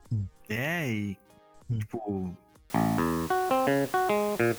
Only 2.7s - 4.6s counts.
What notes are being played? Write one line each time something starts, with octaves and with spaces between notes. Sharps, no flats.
A1
E2
F#4
C4
C#3
F#4
G#3
A#2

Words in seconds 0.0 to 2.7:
É, e, Hum. tipo,